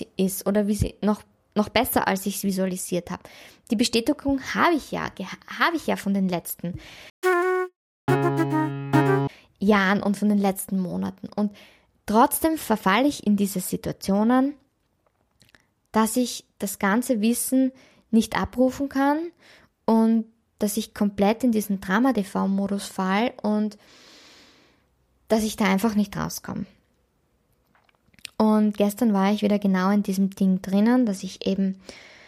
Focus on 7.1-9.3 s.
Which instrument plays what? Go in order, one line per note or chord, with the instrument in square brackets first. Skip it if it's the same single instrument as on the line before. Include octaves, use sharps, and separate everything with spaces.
[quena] F#4
F4
F#4
[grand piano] C#3 [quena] F#4
[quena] F4
E4
D#4
[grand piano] C#3 [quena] D#4
[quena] G4